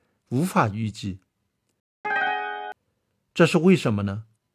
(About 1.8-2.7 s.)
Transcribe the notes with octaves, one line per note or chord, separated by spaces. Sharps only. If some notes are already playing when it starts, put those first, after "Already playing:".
G#4
G5
D#5
F#5
G#5